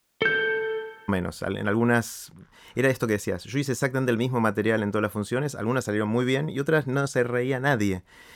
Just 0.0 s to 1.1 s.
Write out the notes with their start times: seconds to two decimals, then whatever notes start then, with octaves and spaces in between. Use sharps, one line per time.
0.22 A4 G6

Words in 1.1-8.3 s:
menos. En algunas, era esto que decías, yo hice exactamente el mismo material en todas las funciones, algunas salieron muy bien y otras no se reía nadie.